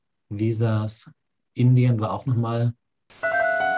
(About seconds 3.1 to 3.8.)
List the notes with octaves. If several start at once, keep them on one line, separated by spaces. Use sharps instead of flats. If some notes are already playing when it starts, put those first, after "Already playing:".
E5 F#6
F5 G6
E5 F#6
F#5